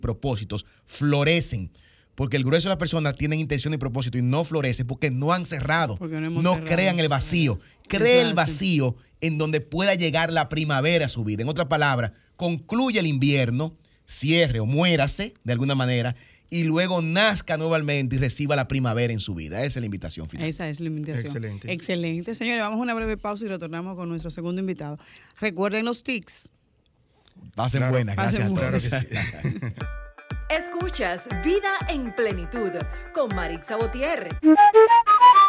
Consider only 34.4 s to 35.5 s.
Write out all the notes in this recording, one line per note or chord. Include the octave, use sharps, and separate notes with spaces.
D#4
G#5
A4
A#5
D#6
B5
D6